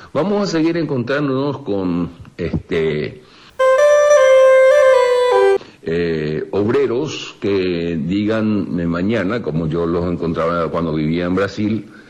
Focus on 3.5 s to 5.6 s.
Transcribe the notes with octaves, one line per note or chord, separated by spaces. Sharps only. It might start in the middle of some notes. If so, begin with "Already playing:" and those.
C5
D5
D5
C5
D5
C5
B4
G4